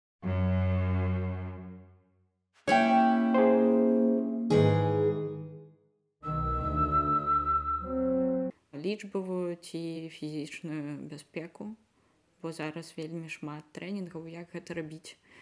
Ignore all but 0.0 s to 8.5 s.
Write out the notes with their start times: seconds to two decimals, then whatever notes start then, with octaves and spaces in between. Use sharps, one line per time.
0.24 F#2
2.68 A#3 C#4 E4 G4 C#5 G5
3.34 G#4 C5
4.50 G#2 D#3 E3 G#4
6.24 B1 D#3 E6
6.61 D2
7.80 F#3 C4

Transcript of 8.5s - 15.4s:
лічбавую ці фізічную бяспеку бо зараз вельмі шмат трэнінгаў як гэта рабіць.